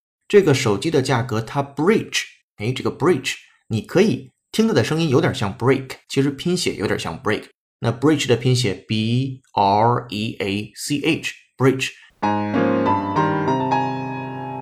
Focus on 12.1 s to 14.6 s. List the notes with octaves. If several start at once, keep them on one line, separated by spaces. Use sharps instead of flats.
G#2 G#5 A#5
F3 A#3 C#4
G2 A5 B5
D#3 G3 A#5 C6
C3 A#5
A5
G#5 A#5